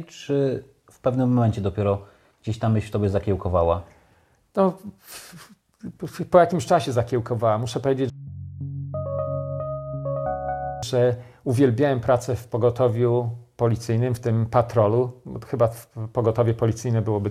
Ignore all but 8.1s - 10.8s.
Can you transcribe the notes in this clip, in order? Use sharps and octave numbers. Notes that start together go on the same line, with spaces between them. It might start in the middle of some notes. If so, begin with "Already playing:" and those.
Already playing: C#3
F#2
C#3
F#2 D#5
C#5
D#5
C#3
C#2 D#5
C#3
C#5
D#5
C#2 F#5
F#5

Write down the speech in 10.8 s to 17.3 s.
że uwielbiałem pracę w pogotowiu policyjnym, w tym patrolu. Chyba pogotowie policyjne byłoby